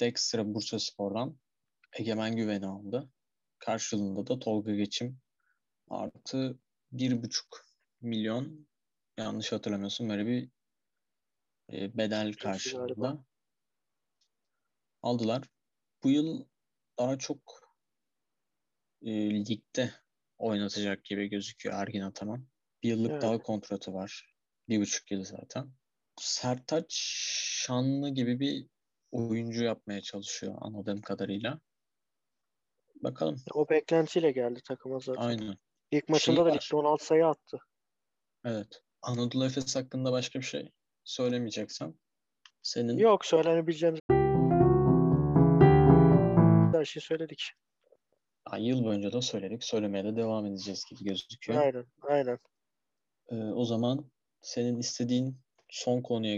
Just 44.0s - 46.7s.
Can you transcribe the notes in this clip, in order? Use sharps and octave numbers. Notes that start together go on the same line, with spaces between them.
C#2 G4
C3 E3
F4
C#2 F#4
C3 E3
D2
C#3 E3
D2 G4
C#3 E3
A#1
A2 E3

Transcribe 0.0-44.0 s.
Extra Bursaspor'dan Egemen Güven'i aldı. Karşılığında da Tolga Geçim artı bir buçuk milyon yanlış hatırlamıyorsun böyle bir e, bedel karşılığında aldılar. Bu yıl daha çok e, ligde oynatacak gibi gözüküyor Ergin Ataman. Bir yıllık Yani. daha kontratı var. Bir buçuk yıl zaten. Sertaç Şanlı gibi bir oyuncu yapmaya çalışıyor anladığım kadarıyla. Bakalım. O beklentiyle geldi takıma zaten. Aynen. İlk maçında da var. ligde 16 sayı attı. Evet. Anadolu Efes hakkında başka bir şey söylemeyeceksem senin Yok söylenebileceğimiz